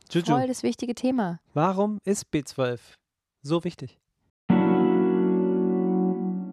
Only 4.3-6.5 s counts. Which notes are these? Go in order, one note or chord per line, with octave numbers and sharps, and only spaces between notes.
F#3 A#3 C#4 D4 E4 F#4